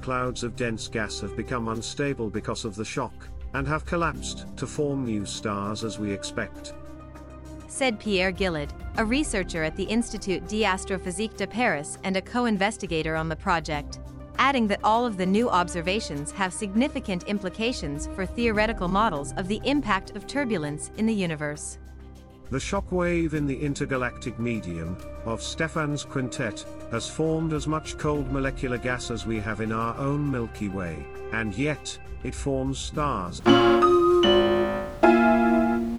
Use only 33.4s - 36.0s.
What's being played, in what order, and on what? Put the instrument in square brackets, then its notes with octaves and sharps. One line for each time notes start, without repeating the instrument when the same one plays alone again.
[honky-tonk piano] A#2 C#4 F#7 [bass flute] F4
[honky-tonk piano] D#6
G#1 F#7
[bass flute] A#3 [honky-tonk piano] E4 F4 G#5